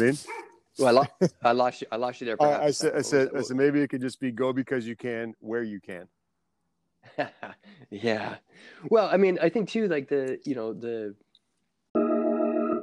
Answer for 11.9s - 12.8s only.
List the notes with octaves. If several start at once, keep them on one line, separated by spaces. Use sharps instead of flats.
A#3 D#4 F4 G#4 D#5 E5